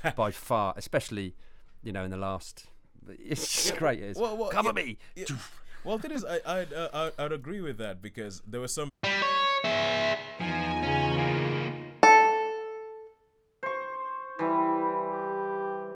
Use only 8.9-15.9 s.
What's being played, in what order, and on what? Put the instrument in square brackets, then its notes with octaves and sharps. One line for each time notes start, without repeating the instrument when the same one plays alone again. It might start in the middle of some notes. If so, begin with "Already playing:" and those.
[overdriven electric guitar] G3
C#5
G#4 E5
[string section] E2 G#5 [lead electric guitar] F3 [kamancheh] D#4 F4
[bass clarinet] C#3 [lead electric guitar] C#4
[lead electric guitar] E3 A#3
[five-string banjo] A4
[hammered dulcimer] C5 C#6
[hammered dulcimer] E3 G3 [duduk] E4
[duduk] G4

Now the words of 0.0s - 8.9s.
by far, especially you know in the last. It's great. It's well, well, cover yeah, me. Yeah. Well, the thing is, I I'd, uh, I'd agree with that because there were some